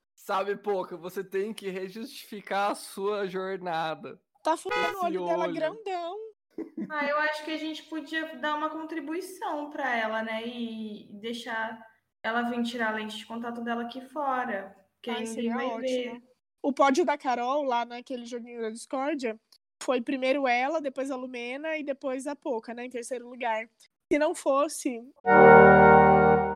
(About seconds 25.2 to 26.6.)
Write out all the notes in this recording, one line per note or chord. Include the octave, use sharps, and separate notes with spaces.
D#2 D#3 G3 A#4 F#5 A#5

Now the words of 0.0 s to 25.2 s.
Sabe, Poca, você tem que rejustificar a sua jornada. Tá furando o Esse olho dela olho. grandão. Ah, eu acho que a gente podia dar uma contribuição para ela, né? E deixar ela vir tirar a lente de contato dela aqui fora. Que Ai, aí ninguém seria vai ótimo. ver. O pódio da Carol, lá naquele joguinho da Discordia, foi primeiro ela, depois a Lumena e depois a Poca, né? Em terceiro lugar. Se não fosse